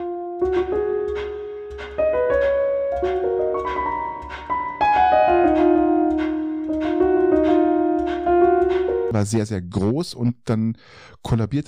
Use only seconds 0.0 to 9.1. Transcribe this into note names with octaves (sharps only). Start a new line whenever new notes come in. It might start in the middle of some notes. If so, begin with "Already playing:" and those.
Already playing: F4
F#4
F#4
G#4
D#5
B4
C#5
F5
F#4
A#4
D#5
C#6
B5
B5
A#5
B5
G#5
F#5
D#5
F4
D#4
F4
D#4
D#4
F4
F#4
F4
D#4
F4
F4
F#4
A#4